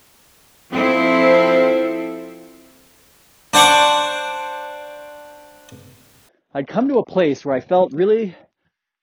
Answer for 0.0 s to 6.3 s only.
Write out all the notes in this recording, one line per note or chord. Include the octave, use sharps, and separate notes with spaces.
F3 C4 E4 A4
D4 C5 F#5 C#6 D6